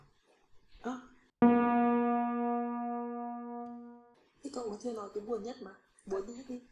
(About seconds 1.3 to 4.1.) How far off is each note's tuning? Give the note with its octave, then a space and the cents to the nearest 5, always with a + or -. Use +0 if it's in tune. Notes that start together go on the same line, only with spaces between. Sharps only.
A#3 +40